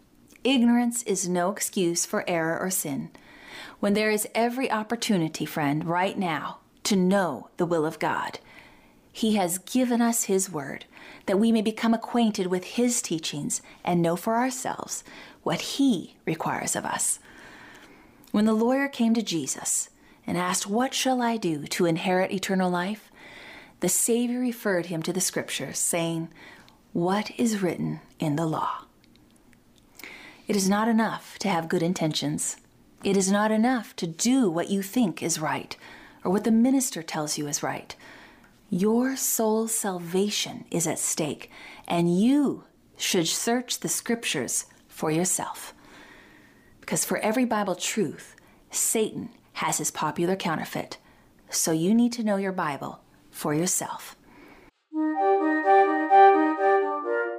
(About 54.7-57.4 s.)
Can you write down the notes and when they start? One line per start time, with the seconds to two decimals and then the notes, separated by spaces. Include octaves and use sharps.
54.91 D#4
55.15 G4 D5 G5
55.38 D#4
55.62 G4 D5 G5
55.85 D#4
56.09 G4 D5 G5
56.32 D#4
56.56 G4 D5 G5
56.78 D4
57.03 F4 A#4 D5